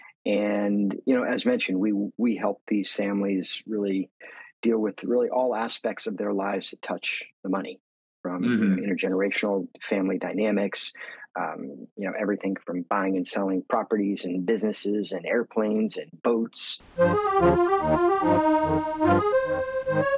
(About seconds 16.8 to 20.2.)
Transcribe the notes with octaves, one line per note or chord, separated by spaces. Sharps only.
G2 F3 C5
G#4
G4
D#2 C#3 F3 F4
F4
G4
D#2 D#3 D#4
F4
G4
G2 F3 D#4
F2 D#3
G2 F3 F4
G#4
C5
F2 D#3
G#2 D#3 C5
C#5